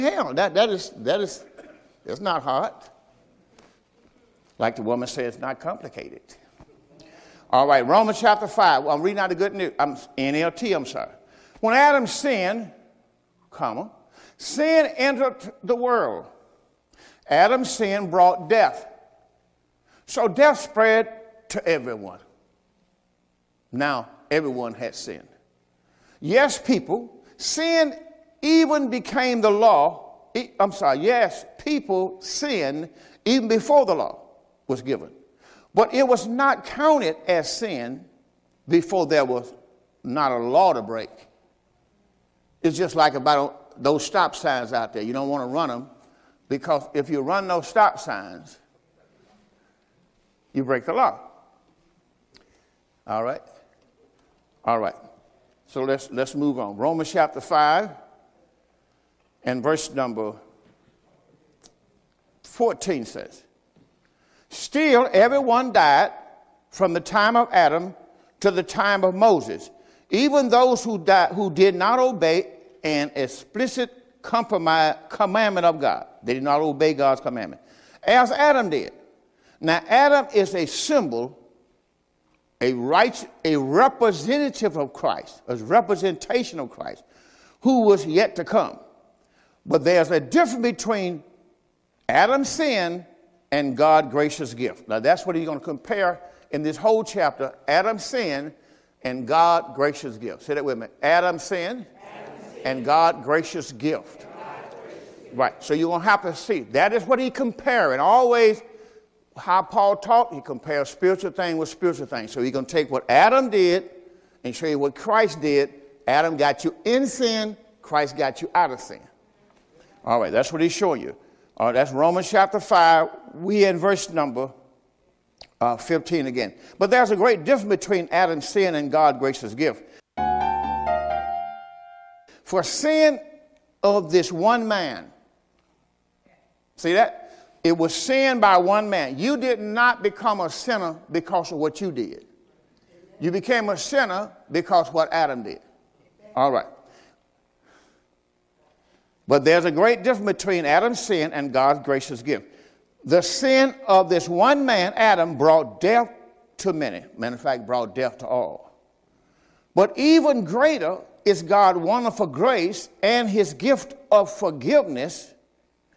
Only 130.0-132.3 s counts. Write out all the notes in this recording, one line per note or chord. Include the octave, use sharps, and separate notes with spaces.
D2 F#5 G#5
G5 A5
D2 G5 A5
D#5 F5
F5 G5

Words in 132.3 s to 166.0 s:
For sin of this one man, see that? It was sin by one man. You did not become a sinner because of what you did. You became a sinner because what Adam did. All right. But there's a great difference between Adam's sin and God's gracious gift. The sin of this one man, Adam, brought death to many. Matter of fact, brought death to all. But even greater is God's wonderful grace and his gift of forgiveness